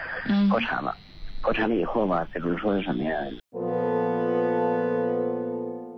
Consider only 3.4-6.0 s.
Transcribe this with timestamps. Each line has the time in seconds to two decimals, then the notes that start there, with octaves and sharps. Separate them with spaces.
3.54 A#2 F3 B3 A4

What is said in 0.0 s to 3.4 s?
嗯破产了，破产了以后吧，这就是说是什么呀？